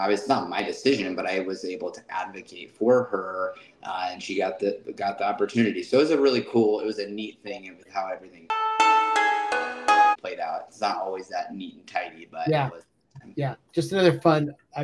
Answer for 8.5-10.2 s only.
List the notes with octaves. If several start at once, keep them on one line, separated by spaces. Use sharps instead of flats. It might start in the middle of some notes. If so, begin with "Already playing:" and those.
Already playing: A4
A4
G#4
B3
G#4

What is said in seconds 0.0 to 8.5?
it's not my decision, but I was able to advocate for her, uh, and she got the got the opportunity. So it was a really cool. It was a neat thing of how everything